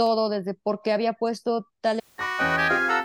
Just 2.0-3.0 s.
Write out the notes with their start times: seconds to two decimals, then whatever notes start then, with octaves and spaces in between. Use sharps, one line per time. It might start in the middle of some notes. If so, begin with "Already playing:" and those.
2.19 F#4 B5 D6 A#6
2.39 E2 C#4 B4 D#5 G5 F#6
2.58 G4 G#5
2.70 C4 F4 G4 F5
2.89 A4 F#5 A#5 E6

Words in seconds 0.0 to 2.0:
todo desde por qué había puesto tal